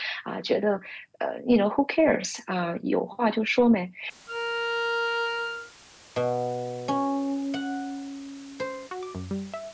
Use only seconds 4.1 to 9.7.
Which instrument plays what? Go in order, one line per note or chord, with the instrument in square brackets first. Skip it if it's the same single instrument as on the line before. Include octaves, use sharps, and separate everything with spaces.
[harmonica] A#4 F6
[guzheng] B2
C#4
F#5
C5
[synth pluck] F#4
D6
F#2
G3
E5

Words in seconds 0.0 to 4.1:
啊，觉得，呃，，You know who cares 啊，有话就说没，